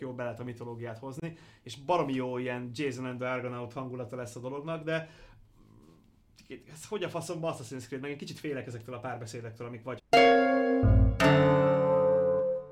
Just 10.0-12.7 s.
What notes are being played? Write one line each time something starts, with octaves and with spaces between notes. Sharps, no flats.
C4 A#4 C#5 F5
A1 F#2 A2
F#2 D3 C5 A5 D#6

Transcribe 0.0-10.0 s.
jó be lehet a mitológiát hozni, és baromi jó ilyen Jason and the Argonaut hangulata lesz a dolognak, de ez hogy a faszomba Assassin's Creed, meg egy kicsit félek ezektől a párbeszédektől, amik vagy